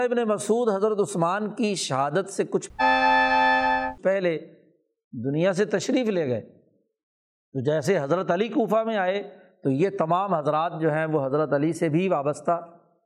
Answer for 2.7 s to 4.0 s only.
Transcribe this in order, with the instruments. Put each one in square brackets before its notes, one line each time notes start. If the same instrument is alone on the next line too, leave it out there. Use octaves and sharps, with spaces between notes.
[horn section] C4 D#5 G5 A5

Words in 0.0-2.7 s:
ابن مسعود، حضرت عثمان کی شہادت سے کچھ